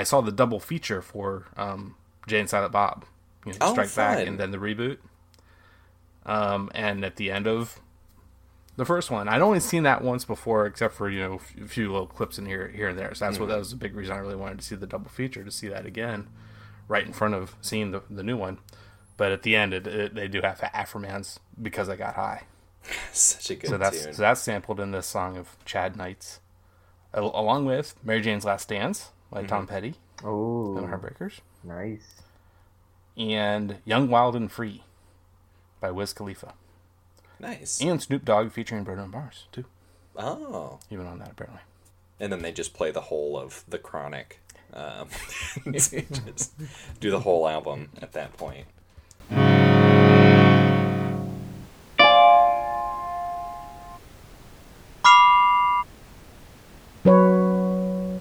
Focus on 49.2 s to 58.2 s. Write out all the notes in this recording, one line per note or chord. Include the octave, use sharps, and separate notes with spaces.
G#2 C#3 F#3
F4 D5 G#5
B5 D6 F6 C7 F7
F#3 B4 C#5